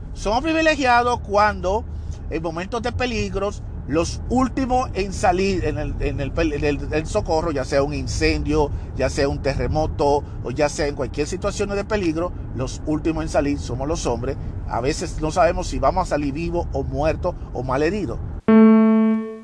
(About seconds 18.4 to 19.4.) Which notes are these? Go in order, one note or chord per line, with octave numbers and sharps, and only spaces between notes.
A3